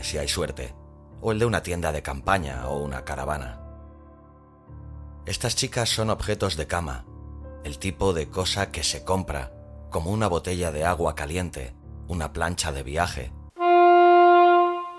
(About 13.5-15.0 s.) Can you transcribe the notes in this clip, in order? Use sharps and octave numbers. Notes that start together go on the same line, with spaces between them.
F4